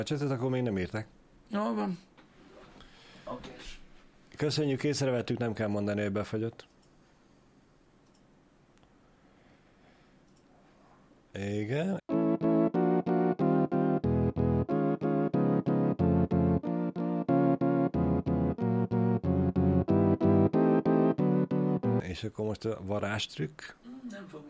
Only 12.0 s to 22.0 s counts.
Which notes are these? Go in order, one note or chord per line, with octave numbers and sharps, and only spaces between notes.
E3 A3 C#4 E4
E3 A3 C#4 E4
F3 A#3 D4 F#4
F3 A#3 D4 F#4
D#3 G3 C4 F4
D#3 G3 C4 F4
E2 B2 G#3
E2 B2 G#3
D#3 G#3 C#4 F4
D#3 G#3 C#4 F4
C#3 F3 G#3 B3 D#4
C#3 F3 G#3 B3 D#4
F2 C#3 F3 A3
F2 C#3 F3 A3
F3 A#3 D4
F3 A#3 D4
C#3 F3 A#3 C#4 F4
C#3 F3 A#3 C#4 F4
E2 C#3 F3 G#3 B3
E2 C#3 F3 G#3 B3
A#2 F#3 A#3
A#2 F#3 A#3
F2 C#3 F#3
F2 C#3 F#3
G2 D#3 G3 B3 E4
G2 D#3 G3 B3 E4
E3 A3 C4 D#4 G4
E3 A3 C4 D#4 G4
D3 F#3 B3
D3 F#3 B3
A#2 G3 B3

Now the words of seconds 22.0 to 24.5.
és akkor most a varázstrükk. Nem fog